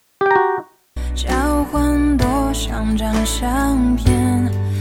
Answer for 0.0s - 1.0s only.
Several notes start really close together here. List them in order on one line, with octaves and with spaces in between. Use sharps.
G4 G5 A#5 F#4